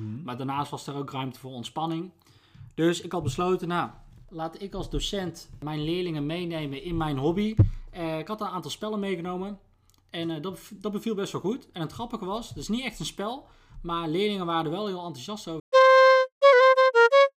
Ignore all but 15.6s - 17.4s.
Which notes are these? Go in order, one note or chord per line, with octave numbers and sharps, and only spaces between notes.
C5
C#5
B4
C5
C5
A#4
C#5